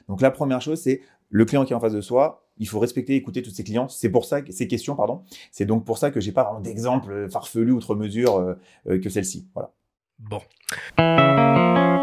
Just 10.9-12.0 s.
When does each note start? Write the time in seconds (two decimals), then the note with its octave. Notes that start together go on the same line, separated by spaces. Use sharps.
10.99 E3
11.18 C#3 E5
11.38 A#3
11.56 F3
11.76 C#4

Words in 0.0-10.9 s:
Donc la première chose, c'est le client qui est en face de soi. Il faut respecter, écouter tous ses clients. C'est pour ça que ces questions, pardon. C'est donc pour ça que j'ai pas d'exemple farfelu outre mesure que celle-ci. Voilà. Bon.